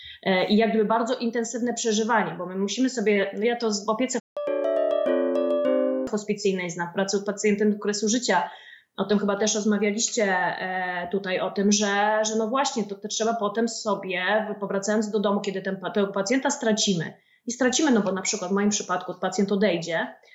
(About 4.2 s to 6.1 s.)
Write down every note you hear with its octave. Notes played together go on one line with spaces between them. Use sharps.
D5
D4 F#4 A4 C#5
E5
D#5
D5
C4 F4 A4 C#5
D5
D5
C4 D#4 G4 C5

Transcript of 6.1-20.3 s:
hospicyjnej znam, w pracy z pacjentem do okresu życia, o tym chyba też rozmawialiście e, tutaj o tym, że, że no właśnie, to, to trzeba potem sobie, powracając do domu, kiedy ten, tego pacjenta stracimy, i stracimy, no bo na przykład w moim przypadku pacjent odejdzie,